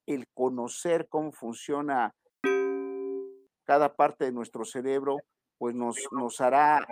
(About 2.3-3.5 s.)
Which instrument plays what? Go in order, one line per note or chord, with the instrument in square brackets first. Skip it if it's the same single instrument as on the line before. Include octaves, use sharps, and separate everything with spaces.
[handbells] C#4 G4 D7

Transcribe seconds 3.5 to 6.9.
cada parte de nuestro cerebro, pues nos, nos hará